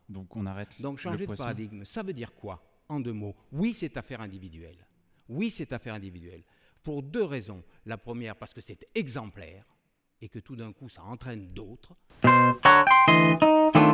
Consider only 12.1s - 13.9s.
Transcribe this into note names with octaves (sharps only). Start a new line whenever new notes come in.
B2 C5
D3 C#5 F#5 A#5
G5 C6
D2 E3 D#5 C6
D#4
D#3 A3 B3 C4 D4 F4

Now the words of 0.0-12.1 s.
Donc on arrête. Donc changer de paradigme, ça veut dire quoi En deux mots? Oui, c'est affaire individuelle. Oui, c'est affaire individuelle. Pour deux raisons. La première, parce que c'est exemplaire et que tout d'un coup, ça entraîne d'autres